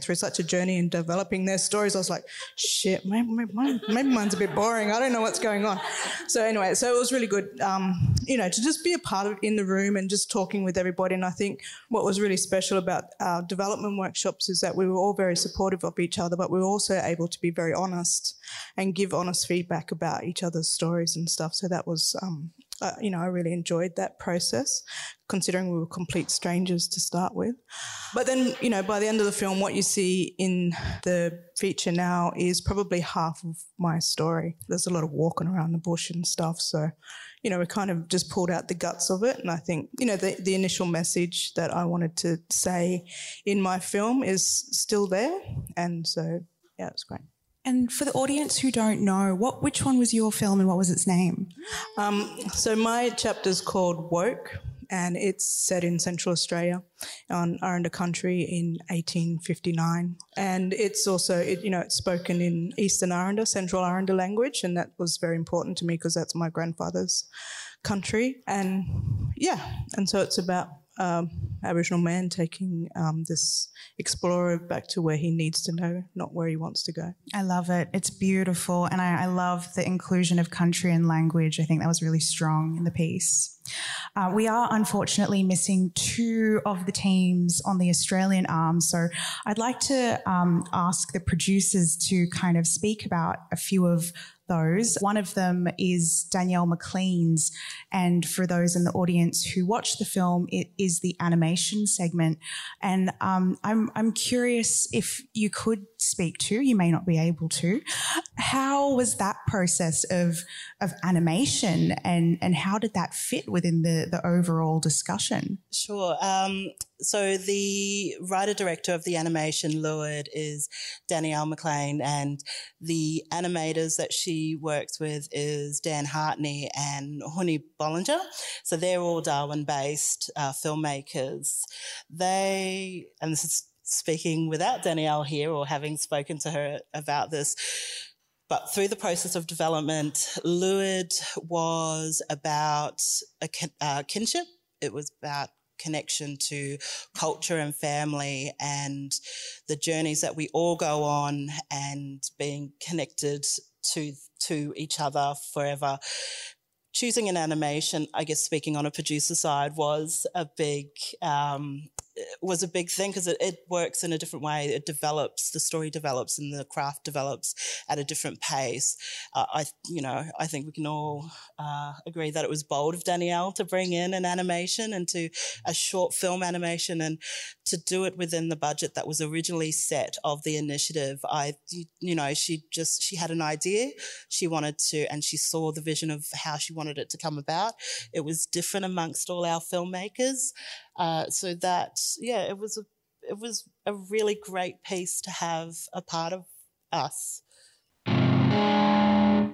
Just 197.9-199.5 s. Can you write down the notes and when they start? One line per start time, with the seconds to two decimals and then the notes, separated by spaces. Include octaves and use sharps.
198.07 G#2 C3 F3
198.51 G#3 D4 G#4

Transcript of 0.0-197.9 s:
through such a journey and developing their stories. I was like, shit, maybe, maybe, maybe mine's a bit boring. I don't know what's going on. So anyway, so it was really good, um, you know, to just be a part of in the room and just talking with everybody. And I think what was really special about our development workshops is that we were all very supportive of each other, but we were also able to be very honest and give honest feedback about each other's stories and stuff. So that was, um, uh, you know, I really enjoyed that process, considering we were complete strangers to start with. But then, you know, by the end of the film, what you see in the feature now is probably half of my story. There's a lot of walking around the bush and stuff. So, you know, we kind of just pulled out the guts of it. And I think, you know, the, the initial message that I wanted to say in my film is still there. And so, yeah, it's great. And for the audience who don't know, what which one was your film and what was its name? Um, so my chapter is called Woke, and it's set in Central Australia on Aranda Country in 1859. And it's also, it, you know, it's spoken in Eastern Aranda, Central Aranda language, and that was very important to me because that's my grandfather's country. And yeah, and so it's about um, Aboriginal man taking um, this explorer back to where he needs to know, not where he wants to go. I love it. It's beautiful. And I, I love the inclusion of country and language. I think that was really strong in the piece. Uh, we are unfortunately missing two of the teams on the Australian arm. So I'd like to um, ask the producers to kind of speak about a few of those. One of them is Danielle MacLean's. And for those in the audience who watch the film, it is the animation segment. And um, I'm, I'm curious if you could speak to, you may not be able to, how was that process of, of animation and, and how did that fit within the, the overall discussion? Sure. Um, so the writer director of the animation Luid is Danielle MacLean and the animators that she works with is Dan Hartney and Huni Bollinger. So they're all Darwin based uh, filmmakers. They, and this is speaking without Danielle here or having spoken to her about this, but through the process of development, Luid was about a uh, kinship. It was about connection to culture and family and the journeys that we all go on and being connected to to each other forever choosing an animation, I guess speaking on a producer side was a big, um, was a big thing because it, it, works in a different way. It develops, the story develops and the craft develops at a different pace. Uh, I, you know, I think we can all uh, agree that it was bold of Danielle to bring in an animation and to a short film animation and to do it within the budget that was originally set of the initiative. I, you know, she just, she had an idea. She wanted to, and she saw the vision of how she wanted it to come about. It was different amongst all our filmmakers. Uh, so that, yeah, it was a, it was a really great piece to have a part of us.